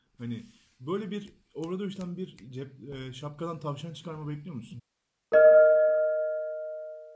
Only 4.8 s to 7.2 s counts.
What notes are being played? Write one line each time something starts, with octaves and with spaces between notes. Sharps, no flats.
A#4 D#5 F6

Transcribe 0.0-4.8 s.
Hani böyle bir Obradoviç'ten bir cep, e, şapkadan tavşan çıkarma bekliyor musun?